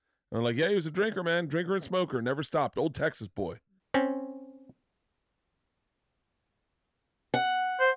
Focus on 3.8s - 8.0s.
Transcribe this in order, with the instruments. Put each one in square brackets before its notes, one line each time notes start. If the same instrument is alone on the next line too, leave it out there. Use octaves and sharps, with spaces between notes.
[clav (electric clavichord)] C4 C#4
[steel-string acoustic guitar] F#5
[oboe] C5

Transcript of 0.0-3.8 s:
And I'm like, yeah, he was a drinker, man. Drinker and smoker. Never stopped. Old Texas boy.